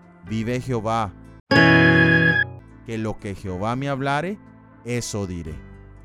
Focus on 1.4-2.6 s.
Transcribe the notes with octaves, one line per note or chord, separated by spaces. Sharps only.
F#2 B2 E3 C#4 G#5 G#6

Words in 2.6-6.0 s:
que lo que Jehová me hablare, eso diré.